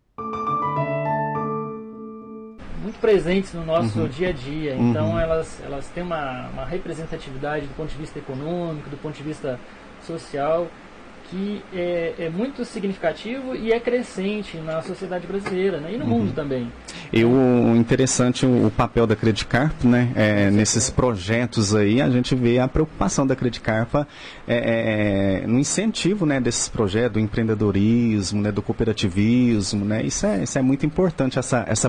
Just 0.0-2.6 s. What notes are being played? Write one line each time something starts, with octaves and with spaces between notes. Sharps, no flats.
A3 D6
D6
D3 D6
B5
D3 E5
A3 A5
A3 D6
A3
A3
A3